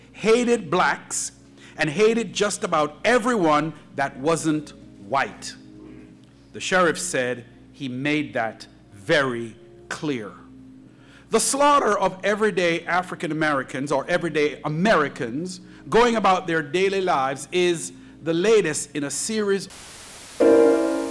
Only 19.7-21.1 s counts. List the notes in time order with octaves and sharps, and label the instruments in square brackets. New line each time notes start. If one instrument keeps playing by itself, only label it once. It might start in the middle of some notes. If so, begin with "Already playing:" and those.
[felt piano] C#4 E4 A#4 C5 D5